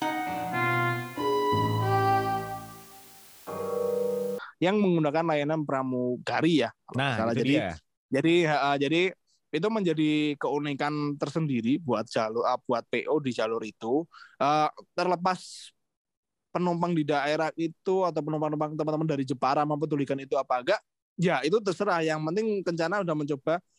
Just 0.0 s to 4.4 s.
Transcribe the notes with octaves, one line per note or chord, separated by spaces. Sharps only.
D#4 F#5
F2 D4
B2 C4 F4
D4 G#4 B5
A1
G4
G2 D#3 F#3 G#4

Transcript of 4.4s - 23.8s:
yang menggunakan layanan pramugari ya nah itu jadi dia. jadi uh, jadi itu menjadi keunikan tersendiri buat jalur uh, buat PO di jalur itu uh, terlepas penumpang di daerah itu atau penumpang-penumpang teman-teman dari Jepara mempedulikan itu apa enggak ya itu terserah yang penting kencana udah mencoba